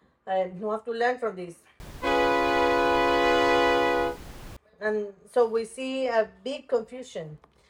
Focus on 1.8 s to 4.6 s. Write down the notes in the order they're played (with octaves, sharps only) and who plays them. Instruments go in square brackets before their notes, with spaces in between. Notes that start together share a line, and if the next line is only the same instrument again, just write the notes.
[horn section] C#4 F4 G#4 B4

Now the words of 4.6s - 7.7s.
And so we see a big confusion,